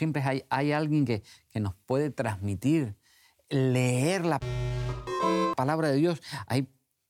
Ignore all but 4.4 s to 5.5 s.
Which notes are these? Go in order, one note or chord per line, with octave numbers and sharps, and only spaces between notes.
G#1 B2
D#6
F#4 C5
F#3 E4 A4 C5 C6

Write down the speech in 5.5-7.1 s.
palabra de Dios. Hay